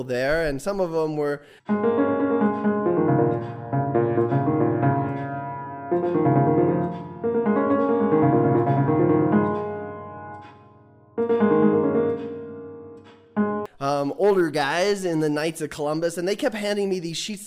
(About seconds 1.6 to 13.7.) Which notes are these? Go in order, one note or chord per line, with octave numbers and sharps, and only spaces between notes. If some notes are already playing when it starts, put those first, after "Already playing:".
G#3
A#3
C#4
C#4
C#4
A#3
G#3
G#3
F3
D#3
C#3
A#2
C#3
A#2
A#2
C#3
D#3
A#2
C#3
F3
F3
D#3
C#3
C#3
D#3
F3
F3
A#3
A#3
G#3
C#4
C#4
A#3
A#3
G#3
D#3
C#3
A#2
C#3
A#2
C#3
C#3
D#3
F3
D#3
F3
G#3
A#3
A#3
G#3
D#3
G#3
A#3
C#4
A#3
G#3